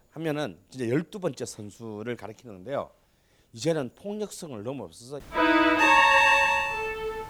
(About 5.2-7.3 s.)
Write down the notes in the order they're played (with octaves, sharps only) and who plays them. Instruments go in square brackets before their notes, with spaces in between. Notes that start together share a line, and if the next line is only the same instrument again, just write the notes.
[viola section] D#4 E4 B4
[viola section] C#5 A#5 [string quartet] A5
[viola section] A4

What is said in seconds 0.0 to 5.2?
하면은 진짜 열두 번째 선수를 가리키는데요. 이제는 폭력성을 넘어서서